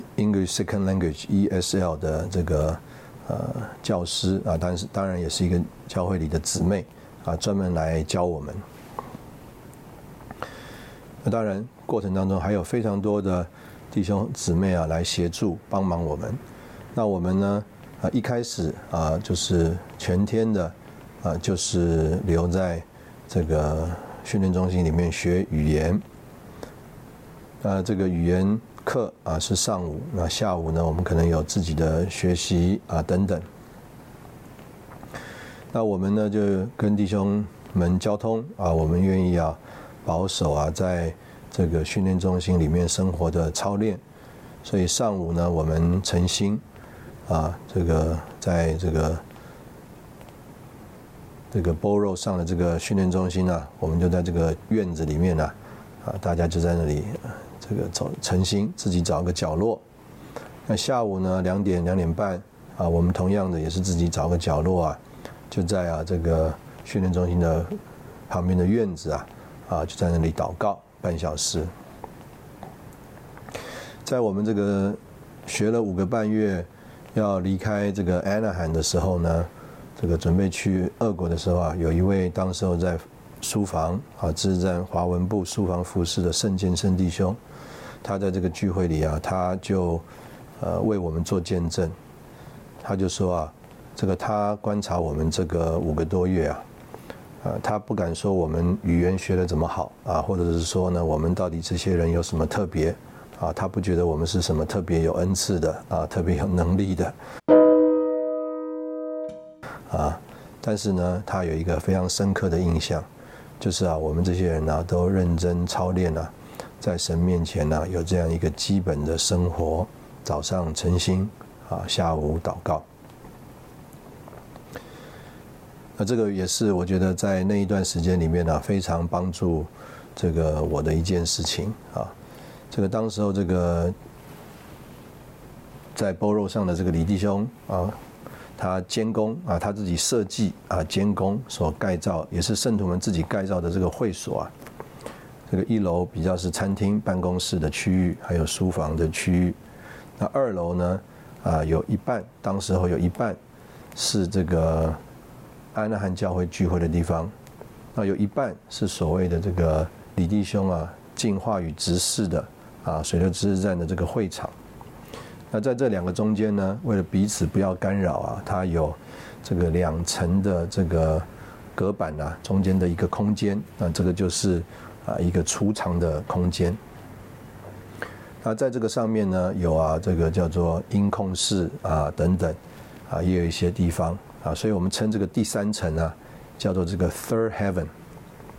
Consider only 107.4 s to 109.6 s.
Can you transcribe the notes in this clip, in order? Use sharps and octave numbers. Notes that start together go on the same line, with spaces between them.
D#4 B4 D#5